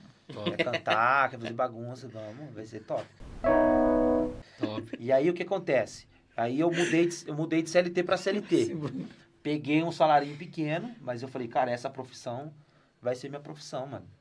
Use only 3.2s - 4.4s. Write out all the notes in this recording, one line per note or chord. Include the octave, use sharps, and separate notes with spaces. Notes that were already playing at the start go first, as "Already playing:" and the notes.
B3 D#4 C#5 E5